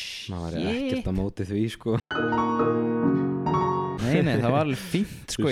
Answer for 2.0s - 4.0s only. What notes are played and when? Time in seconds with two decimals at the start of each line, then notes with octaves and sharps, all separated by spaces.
2.11 F#6
2.15 A#2 A#3 D#4 D#6
2.32 A#5
2.38 C#6
2.59 A#2 A#3 D#4 D#6
3.03 F#2 C#3 F#3
3.46 F#2 C#3 F#3 A#5
3.54 C#6
3.61 A#5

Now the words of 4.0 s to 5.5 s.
Nei, nei, það var alveg fínt sko.